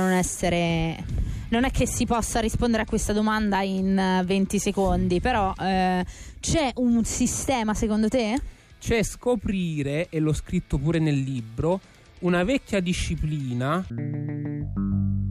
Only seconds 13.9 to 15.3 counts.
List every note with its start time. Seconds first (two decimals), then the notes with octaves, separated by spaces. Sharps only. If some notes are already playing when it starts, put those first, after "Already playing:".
Already playing: A#2
13.98 D3
14.14 D3
14.29 D3
14.45 D3
14.61 G1
14.77 G2
14.92 G1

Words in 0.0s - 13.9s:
non essere non è che si possa rispondere a questa domanda in eh, 20 secondi però eh, c'è un sistema secondo te? C'è scoprire, e l'ho scritto pure nel libro, una vecchia disciplina